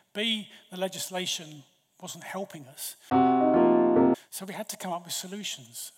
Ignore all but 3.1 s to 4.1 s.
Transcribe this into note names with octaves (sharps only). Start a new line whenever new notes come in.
C3 F#4
D#4
F3 A#3 F4
C3 A#4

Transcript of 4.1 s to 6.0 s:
So we had to come up with solutions.